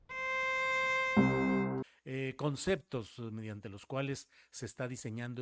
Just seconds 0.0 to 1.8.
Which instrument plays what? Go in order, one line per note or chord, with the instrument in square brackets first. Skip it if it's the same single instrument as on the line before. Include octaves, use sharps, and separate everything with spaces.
[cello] C5
[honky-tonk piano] C2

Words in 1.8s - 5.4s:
eh, conceptos mediante los cuales se está diseñando